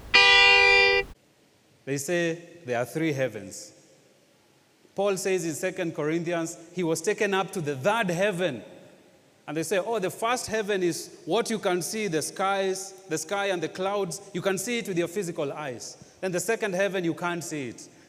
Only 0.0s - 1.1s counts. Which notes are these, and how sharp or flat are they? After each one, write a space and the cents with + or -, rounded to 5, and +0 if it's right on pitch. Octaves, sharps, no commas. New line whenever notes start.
G4 +20 B4 -20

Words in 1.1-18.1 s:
They say there are three heavens. Paul says in 2 Corinthians, he was taken up to the third heaven. And they say, oh, the first heaven is what you can see, the skies, the sky and the clouds. You can see it with your physical eyes. Then the second heaven, you can't see it.